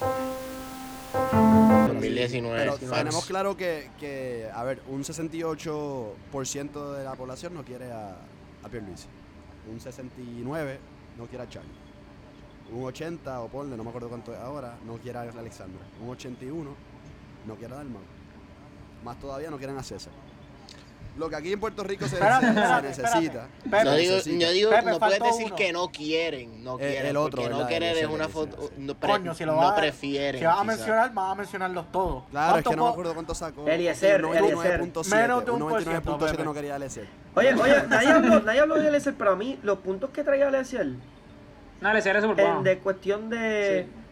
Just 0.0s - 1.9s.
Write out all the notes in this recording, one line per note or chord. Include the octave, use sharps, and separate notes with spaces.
C4
C4
A3
A3
C4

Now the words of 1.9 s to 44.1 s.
2019. pero tenemos claro que, que, a ver, un 68% de la población no quiere a, a Pierluisi. Un 69% no quiere a Charlie. Un 80 o ponle, no me acuerdo cuánto es ahora, no quiere a Alexandra. Un 81 no quiere a Dalmau. Más todavía no quieren a César. Lo que aquí en Puerto Rico se, Espérate, se- necesita. espérate. No se digo, necesita. yo digo Pepe, no puedes decir uno. que no quieren, no Eh, quieren, el otro, porque no querer es una foto, no, pre- Coño, si lo no vas a, prefieren. si vas a quizá. mencionar, vas a mencionarlos todos. Claro, es que no ¿Cuánto me acuerdo cuánto sacó. Eliezer, Eliezer. 99.7, Menos de un un 99.7 no por ciento, quería Eliezer. Oye, oye, nadie habló, nadie habló de Eliezer, pero a mí los puntos que traía Eliezer, No, en bueno. de cuestión de,